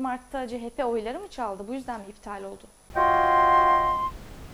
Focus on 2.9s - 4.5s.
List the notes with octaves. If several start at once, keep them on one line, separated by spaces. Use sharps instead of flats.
F4 F#4 C#5 D#5 G5 C6